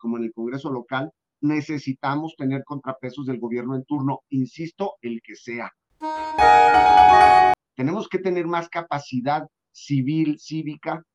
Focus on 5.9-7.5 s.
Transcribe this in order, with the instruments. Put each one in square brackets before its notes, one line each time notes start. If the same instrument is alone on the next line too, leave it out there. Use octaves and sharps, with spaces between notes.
[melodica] D#4
[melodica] A#4 D#5 F#5 [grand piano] G#5
[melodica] D#4 [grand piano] F#5
[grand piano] G#5
F#5
[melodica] F#4 D#5 [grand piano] G#5
[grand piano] F#5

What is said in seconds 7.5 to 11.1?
Tenemos que tener más capacidad civil, cívica,